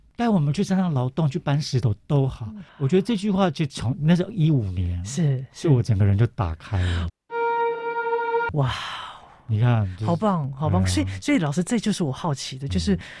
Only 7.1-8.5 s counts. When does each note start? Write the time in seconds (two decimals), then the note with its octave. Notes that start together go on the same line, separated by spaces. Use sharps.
7.32 A#4
7.73 A#4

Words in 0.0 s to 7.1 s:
带我们去山上劳动，去搬石头都好。我觉得这句话就从那时候一五年，是，是我整个人就打开了。